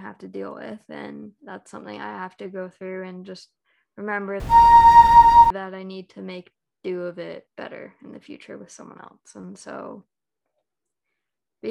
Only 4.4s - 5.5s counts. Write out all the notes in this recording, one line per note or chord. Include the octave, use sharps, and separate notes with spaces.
A#5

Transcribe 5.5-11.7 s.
that I need to make do of it better in the future with someone else. And so, but